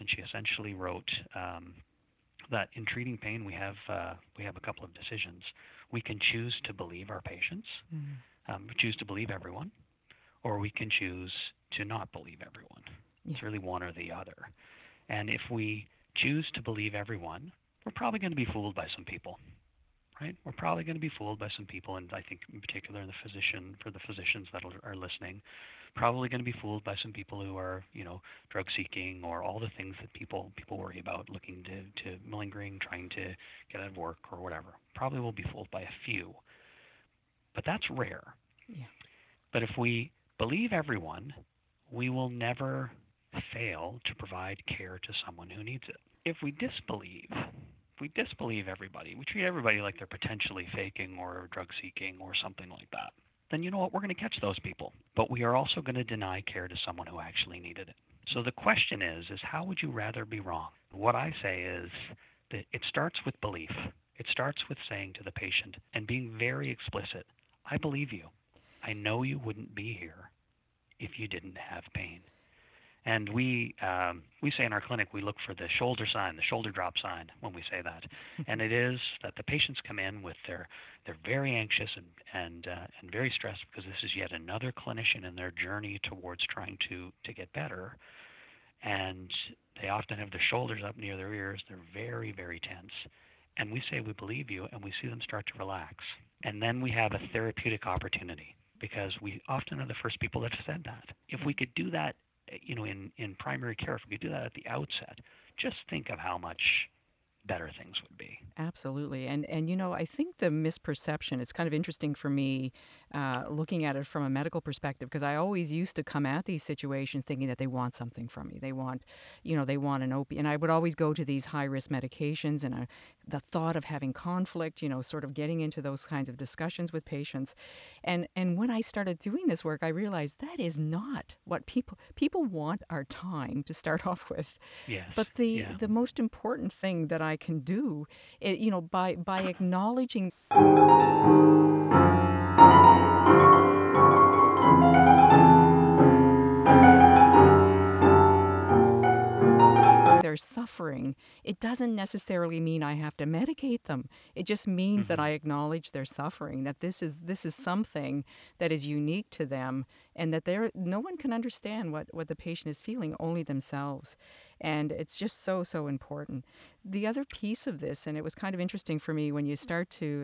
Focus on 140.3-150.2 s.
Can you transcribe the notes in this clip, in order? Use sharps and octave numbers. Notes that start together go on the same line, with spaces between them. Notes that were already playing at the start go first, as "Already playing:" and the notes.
G#5
G#2 D#3 G3 G5
G#5
A#5
A5
G#2 D#3 G3
F#2 D3 F3
F#2 D3 F3 A#5
B5
A#5
G2 D3 F3 C6
C#6
C6
G2 D3 F3 C#6
C#6
C6
C#6
C6
C6
F2 C#3 E3 B5
F5
F#5
G5
G#5
F2 C#3 E3 A5
F2 C#3 F3
F2 C#3 F3 G5
F#5
G5
G#5
F#2 D3 G3 A#5
F#2 D3 G3 A5
A#2 G3 G5
F#5
A#2 G3
A#5
G5
G#5
F3 G#5